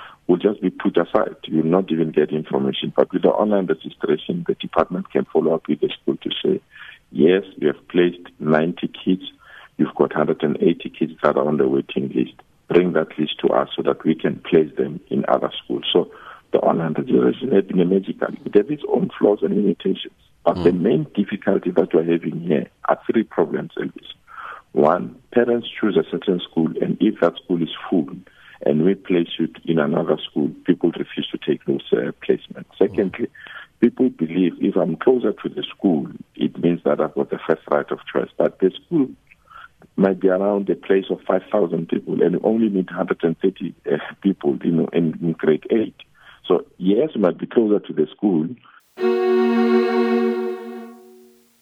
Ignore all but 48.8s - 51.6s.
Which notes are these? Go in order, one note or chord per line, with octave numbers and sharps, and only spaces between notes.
A#3 F#4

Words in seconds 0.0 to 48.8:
will just be put aside. You will not even get information. But with the online registration, the department can follow up with the school to say, yes, you have placed 90 kids, you've got 180 kids that are on the waiting list. Bring that list to us so that we can place them in other schools. So the online registration has been a magical. It has its own flaws and limitations. But mm. the main difficulty that we're having here are three problems, Elvis. One, parents choose a certain school, and if that school is full and we place it in another school, people refuse to take those uh, placements. Secondly, people believe if I'm closer to the school, it means that I've got the first right of choice. But the school might be around a place of 5,000 people, and you only need 130 uh, people, you know, in, in grade 8. So, yes, you might be closer to the school,